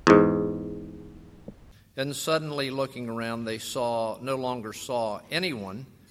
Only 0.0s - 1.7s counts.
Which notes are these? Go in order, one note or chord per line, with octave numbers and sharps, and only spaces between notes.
E2 G#2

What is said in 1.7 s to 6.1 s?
And suddenly, looking around, they saw no longer saw anyone